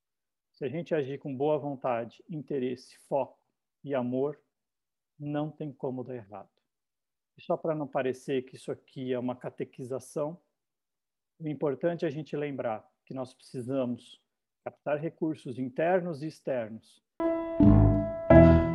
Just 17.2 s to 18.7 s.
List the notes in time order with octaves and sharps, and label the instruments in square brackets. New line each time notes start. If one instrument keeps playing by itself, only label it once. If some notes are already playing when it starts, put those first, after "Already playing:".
Already playing: [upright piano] E4
[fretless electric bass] G#1 G#2 G#3 D4
[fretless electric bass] E1 E2 B2 [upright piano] E4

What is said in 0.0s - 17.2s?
Se a gente agir com boa vontade, interesse, foco e amor, não tem como dar errado. E só para não parecer que isso aqui é uma catequização, o importante é a gente lembrar que nós precisamos captar recursos internos e externos